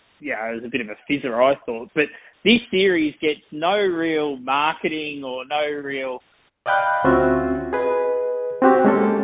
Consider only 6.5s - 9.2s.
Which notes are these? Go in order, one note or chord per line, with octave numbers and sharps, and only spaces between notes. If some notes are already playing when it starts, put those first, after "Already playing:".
D5 D#5 F5 G5 B5 F#6
D2 C4 C#4 F4 F#4 E5
G#4 B4 D#5
C4 F#4 G4
G#3 A#3 C#4 G4 A4